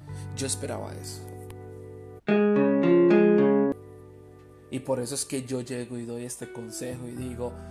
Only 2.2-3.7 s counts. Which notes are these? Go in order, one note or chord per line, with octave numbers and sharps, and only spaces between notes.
G#3
C#3
F3
G#3
C#3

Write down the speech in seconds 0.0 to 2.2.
Yo esperaba eso.